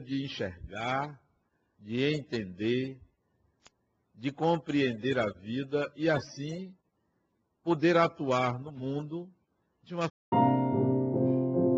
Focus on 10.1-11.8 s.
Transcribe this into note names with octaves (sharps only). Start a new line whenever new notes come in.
C3 G3 A#3 D4 F5 A#5
C3 G3 A#3 D4
C3 F3 C4
C3 F3 C4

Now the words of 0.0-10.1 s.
de enxergar, de entender, de compreender a vida e assim poder atuar no mundo de uma